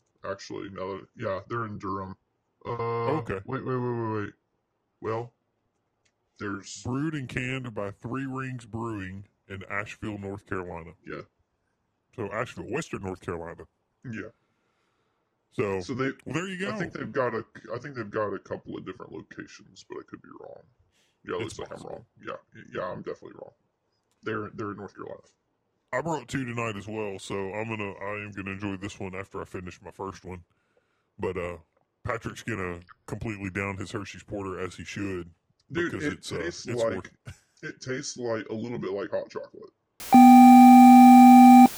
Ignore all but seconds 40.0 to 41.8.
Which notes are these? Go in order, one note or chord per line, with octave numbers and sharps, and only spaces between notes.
B3 G5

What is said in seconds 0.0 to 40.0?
Actually, now that yeah, they're in Durham. Uh, Okay. Wait, wait, wait, wait, wait. Well, there's brewed and canned by Three Rings Brewing in Asheville, North Carolina. yeah, So Asheville, Western North Carolina. yeah. So, So they, well, there you go. I think they've got a, I think they've got a couple of different locations, but I could be wrong. Yeah, it It's looks like I'm wrong. Yeah, yeah, I'm definitely wrong. They're they're in North Carolina. I brought two tonight as well, so I'm gonna I am gonna enjoy this one after I finish my first one. But uh Patrick's gonna completely down his Hershey's Porter as he should. Dude, because it it's, uh, tastes it's like worth- it tastes like a little bit like hot chocolate.